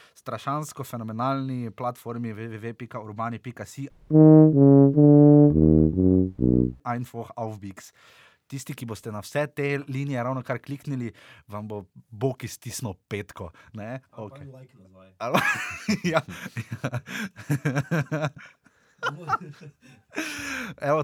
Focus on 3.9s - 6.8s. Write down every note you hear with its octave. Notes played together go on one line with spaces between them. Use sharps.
D#3
C#3
D3
D#2
F#2
B1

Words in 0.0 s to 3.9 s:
strašansko fenomenalni platformi www.urbani.si